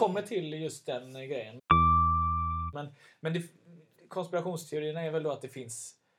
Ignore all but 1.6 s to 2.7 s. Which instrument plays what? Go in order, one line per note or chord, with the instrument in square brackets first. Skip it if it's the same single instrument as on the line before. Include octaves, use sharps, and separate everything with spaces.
[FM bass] E2 [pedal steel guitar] D6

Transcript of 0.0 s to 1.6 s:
kommer till just den eh, grejen.